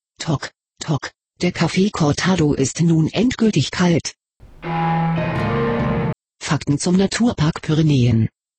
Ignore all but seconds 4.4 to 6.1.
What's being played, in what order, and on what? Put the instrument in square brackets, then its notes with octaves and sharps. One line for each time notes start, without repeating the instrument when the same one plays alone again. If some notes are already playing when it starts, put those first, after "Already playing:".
[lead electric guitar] D#2 F4 [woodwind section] E3
[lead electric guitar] F2 D#5 [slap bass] A2 C3 [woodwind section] F3
[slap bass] C#2 [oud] D3 A#3 D5
[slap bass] C#2 B2 E3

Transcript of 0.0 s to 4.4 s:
Tock, tock, der Café Cortado ist nun endgültig kalt.